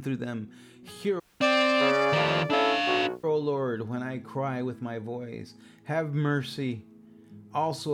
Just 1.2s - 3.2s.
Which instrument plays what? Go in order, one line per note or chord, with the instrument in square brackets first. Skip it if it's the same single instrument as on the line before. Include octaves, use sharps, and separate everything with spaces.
[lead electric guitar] C4 [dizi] D5
[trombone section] C#3
[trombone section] F2 A2 F3 [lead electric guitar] D#3 G4
[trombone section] C#4 E4 A4 [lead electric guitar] D4 F5
[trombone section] B1 F#4